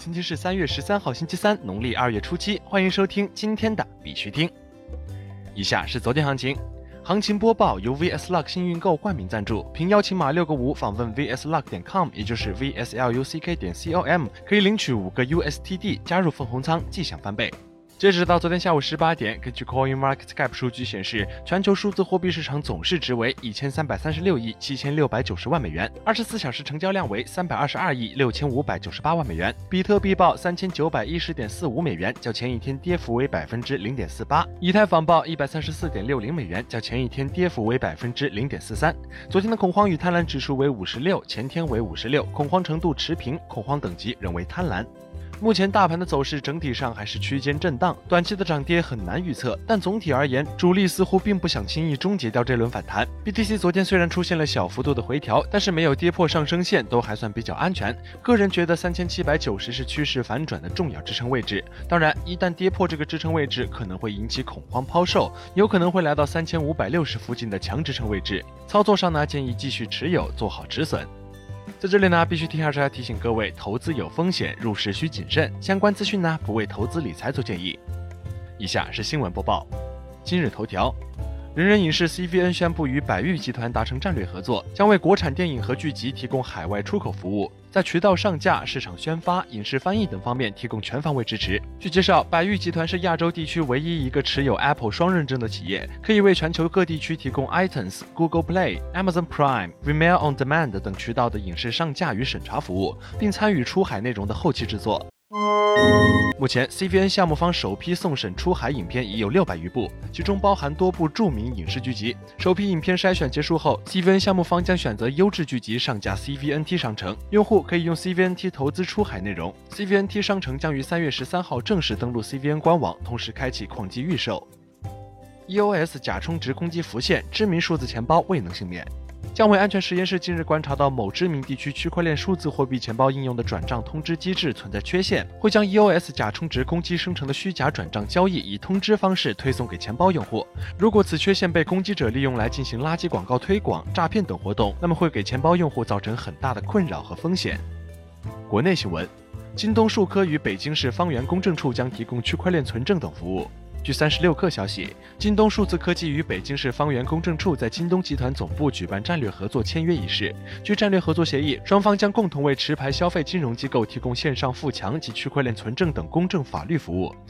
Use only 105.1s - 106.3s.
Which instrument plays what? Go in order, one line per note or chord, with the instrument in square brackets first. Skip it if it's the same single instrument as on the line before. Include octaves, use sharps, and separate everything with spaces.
[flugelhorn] G#3 [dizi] C6
[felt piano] F2 G#2 B2 [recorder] A#6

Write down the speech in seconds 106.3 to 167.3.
目前，CVN 项目方首批送审出海影片已有六百余部，其中包含多部著名影视剧集。首批影片筛选结束后，CVN 项目方将选择优质剧集上架 CVNT 商城，用户可以用 CVNT 投资。出海内容，CVNT 商城将于三月十三号正式登陆 CVN 官网，同时开启矿机预售。EOS 假充值攻击浮现，知名数字钱包未能幸免。降维安全实验室近日观察到某知名地区区块链数字货币钱包应用的转账通知机制存在缺陷，会将 EOS 假充值攻击生成的虚假转账交易以通知方式推送给钱包用户。如果此缺陷被攻击者利用来进行垃圾广告推广、诈骗等活动，那么会给钱包用户造成很大的困扰和风险。国内新闻：京东数科与北京市方圆公证处将提供区块链存证等服务。据三十六氪消息，京东数字科技与北京市方圆公证处在京东集团总部举办战略合作签约仪式。据战略合作协议，双方将共同为持牌消费金融机构提供线上富强及区块链存证等公证法律服务。